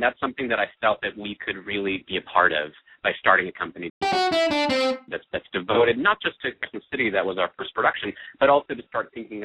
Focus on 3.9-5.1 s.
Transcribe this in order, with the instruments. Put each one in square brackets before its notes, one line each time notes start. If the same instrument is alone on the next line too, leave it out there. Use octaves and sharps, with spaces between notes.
[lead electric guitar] G4
F#4
E4
D4
C4